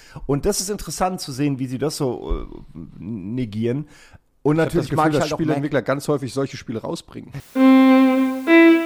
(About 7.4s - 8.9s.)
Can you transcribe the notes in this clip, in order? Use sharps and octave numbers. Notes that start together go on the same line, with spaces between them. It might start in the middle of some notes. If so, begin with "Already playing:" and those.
C4
E4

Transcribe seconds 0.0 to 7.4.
Und das ist interessant zu sehen, wie sie das so äh, negieren. Und Ich natürlich habe das Gefühl, mag ich dass halt. Spieleentwickler ganz häufig solche Spiele rausbringen.